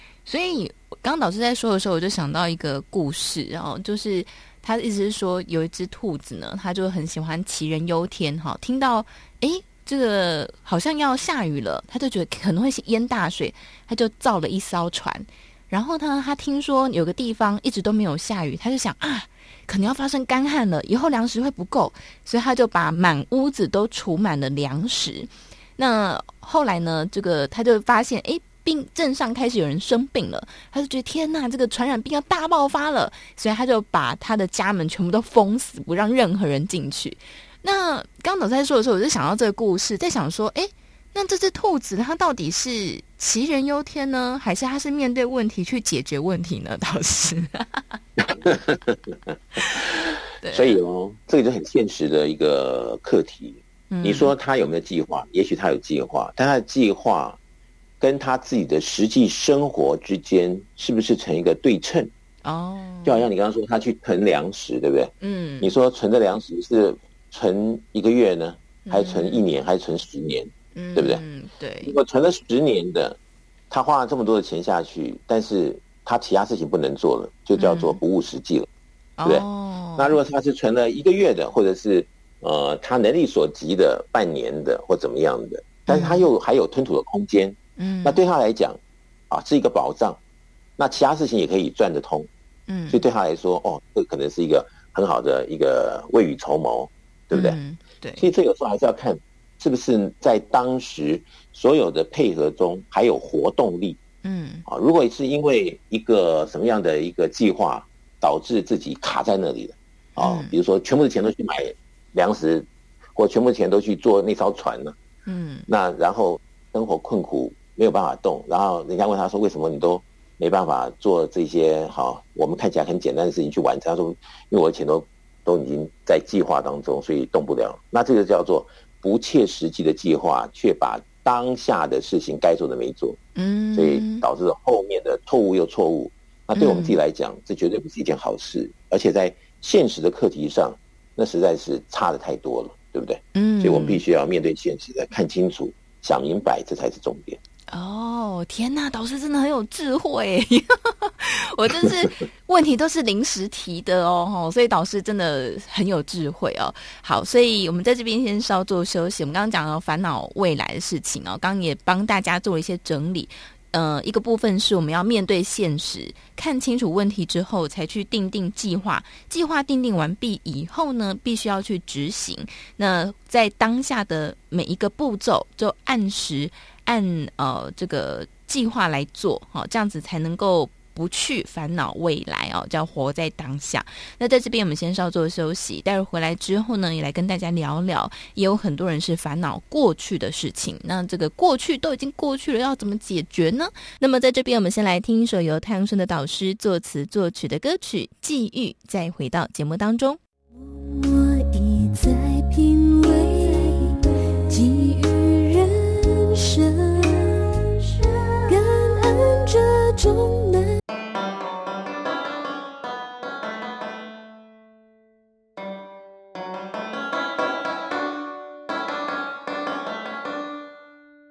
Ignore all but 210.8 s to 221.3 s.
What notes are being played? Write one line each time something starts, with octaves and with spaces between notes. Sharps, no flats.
A3
G3
F#3
G3
D4
C#4 E4
D4
C#4
B3
C#4
A3
B3
A3
G3
F#3
G3
A3
C#4
C#4 E4
C#4 E4
C#4 E4
D4 F#4
C#4 E4
D4
C#4
D4
C#4
A3
C#4
D4